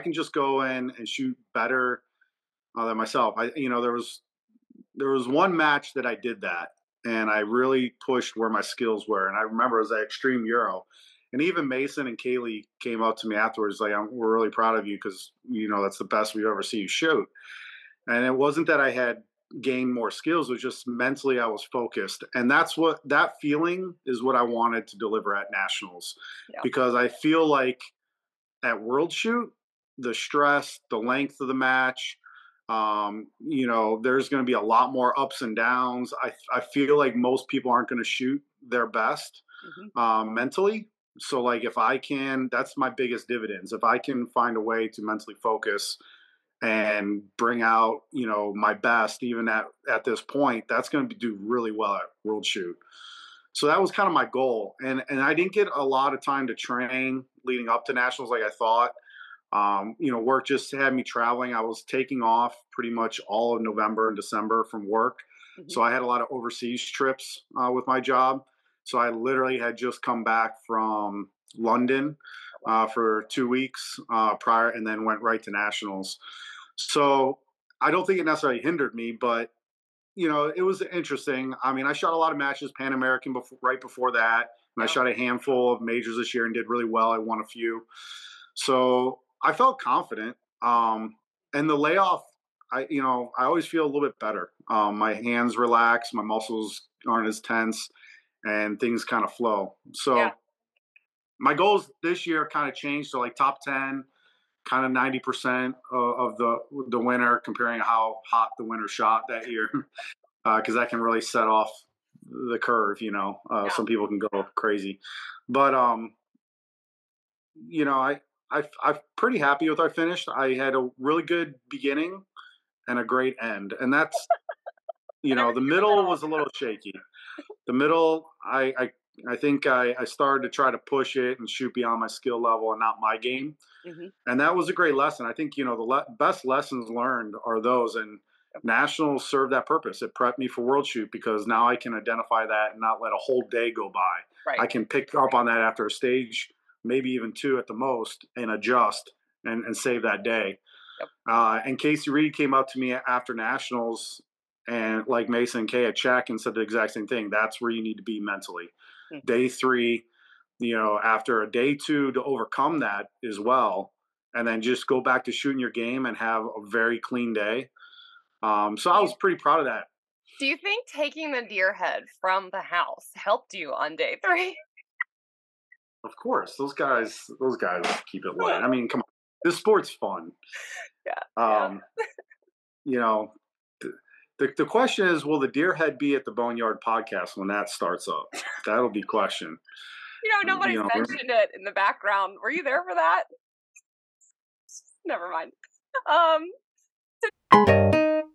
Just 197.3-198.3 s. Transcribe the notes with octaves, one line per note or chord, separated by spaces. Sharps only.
G#3 B5 C6
G2 A#4 C#5 D#5
D#4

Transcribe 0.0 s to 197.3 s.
can just go in and shoot better uh, than myself, I, you know, there was there was one match that I did that, and I really pushed where my skills were. And I remember it was that Extreme Euro and even Mason and Kaylee came up to me afterwards, like, "We're really proud of you because you know that's the best we've ever seen you shoot." And it wasn't that I had gained more skills; it was just mentally I was focused, and that's what that feeling is what I wanted to deliver at nationals, yeah. because I feel like at World Shoot, the stress, the length of the match. Um, you know, there's going to be a lot more ups and downs. I, I feel like most people aren't going to shoot their best mm-hmm. um, mentally. So like if i can that's my biggest dividends. If i can find a way to mentally focus and bring out you know my best even at at this point that's going to do really well at world shoot. So that was kind of my goal. And and i didn't get a lot of time to train leading up to nationals like i thought um, you know work just had me traveling i was taking off pretty much all of november and december from work mm-hmm. so i had a lot of overseas trips uh, with my job so I literally had just come back from London uh, for two weeks uh, prior, and then went right to nationals. So I don't think it necessarily hindered me, but you know, it was interesting. I mean, I shot a lot of matches, Pan American, before, right before that, and I shot a handful of majors this year and did really well. I won a few, so I felt confident. Um, and the layoff, I you know, I always feel a little bit better. Um, my hands relax, my muscles aren't as tense and things kind of flow. So yeah. my goals this year kind of changed to like top 10, kind of 90% of the the winner comparing how hot the winner shot that year. Because uh, that can really set off the curve, you know. Uh, yeah. Some people can go crazy, but um, you know, I I I'm pretty happy with our finish. I had a really good beginning and a great end, and that's you know the middle was a little shaky the middle, I, I I think I, I, started to try to push it and shoot beyond my skill level and not my game. Mm-hmm. And that was a great lesson. I think, you know, the le- best lessons learned are those. And nationals served that purpose. It prepped me for world shoot because now I can identify that and not let a whole day go by. Right. I can pick up on that after a stage, maybe even two at the most, and adjust and, and save that day. Yep. Uh, and Casey Reed came up to me after nationals and like Mason K at check and said the exact same thing. That's where you need to be mentally. Mm-hmm. Day three, you know, after a day two to overcome that as well, and then just go back to shooting your game and have a very clean day. Um, so I was pretty proud of that. Do you think taking the deer head from the house helped you on day three? Of course, those guys, those guys keep it light. I mean, come on, this sport's fun. Yeah. Um, yeah. you know, the, the question is, will the deer head be at the Boneyard podcast when that starts up? That'll be question. You know, nobody you know, mentioned it in the background. Were you there for that? Never mind. Um, so